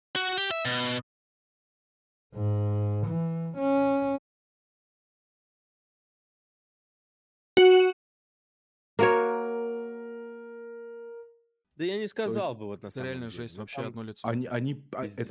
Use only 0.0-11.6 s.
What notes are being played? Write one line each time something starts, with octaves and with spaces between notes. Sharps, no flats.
F#4
G4
E5
B2
G#2
E3
C#4
F#4
A#3 F#4 A#4 C#5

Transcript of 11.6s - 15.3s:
Да я не сказал есть бы вот на самом реально деле. жесть, Ну, вообще там- одно лицо. Они, они, а, Пиздец.